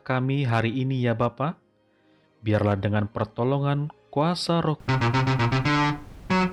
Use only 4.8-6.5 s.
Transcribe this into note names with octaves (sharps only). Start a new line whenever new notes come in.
C3
A#2
C3
C3
A#2
C3
D3
F#3